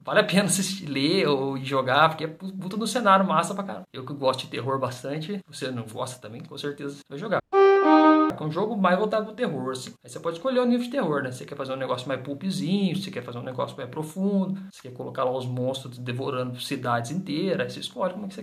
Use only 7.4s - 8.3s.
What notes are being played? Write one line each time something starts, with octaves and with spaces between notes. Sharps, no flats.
G4
D#4